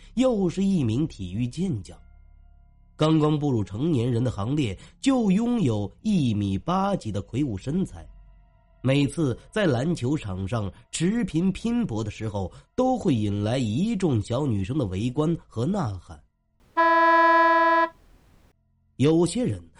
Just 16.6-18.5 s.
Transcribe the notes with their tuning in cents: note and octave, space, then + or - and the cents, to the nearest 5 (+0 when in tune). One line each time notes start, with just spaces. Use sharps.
E4 +20 E5 -30